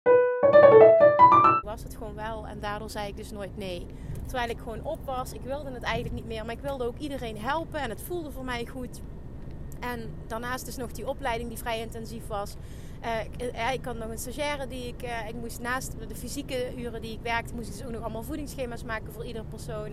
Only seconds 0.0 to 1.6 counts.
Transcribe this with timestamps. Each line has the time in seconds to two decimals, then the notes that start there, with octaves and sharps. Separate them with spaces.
0.06 B4
0.43 C#5
0.53 D5
0.63 C#5
0.72 A4
0.81 E5
1.00 D5
1.19 B5
1.32 D6
1.44 E6